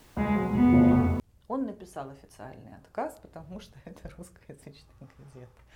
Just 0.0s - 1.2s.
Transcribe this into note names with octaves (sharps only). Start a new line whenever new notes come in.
C#2 G#3
B2 F#3
F1 B3
F2 C#3 F3 A3
F1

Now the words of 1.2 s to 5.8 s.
Он написал официальный отказ, потому что это русскоязычная газета.